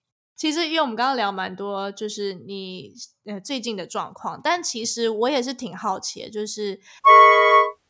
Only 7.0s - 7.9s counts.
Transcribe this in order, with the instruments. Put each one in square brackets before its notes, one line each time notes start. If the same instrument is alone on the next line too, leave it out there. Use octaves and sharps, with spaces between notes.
[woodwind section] G#4 A#4 D#5 B5 C#6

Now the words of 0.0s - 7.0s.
其实，因为我们刚刚聊蛮多，就是你呃最近的状况，但其实我也是挺好奇，就是。